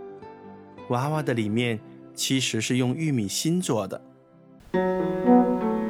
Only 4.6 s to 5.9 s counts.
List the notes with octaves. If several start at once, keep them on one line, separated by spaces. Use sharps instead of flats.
F#3
E3
F#3 B3
A3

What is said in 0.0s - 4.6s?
娃娃的里面其实是用玉米芯做的，